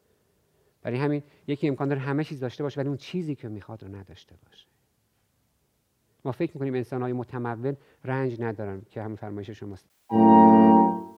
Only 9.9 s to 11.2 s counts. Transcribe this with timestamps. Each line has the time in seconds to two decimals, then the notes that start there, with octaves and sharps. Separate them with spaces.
10.11 F#2 A2 A3 A#3 G5 A#5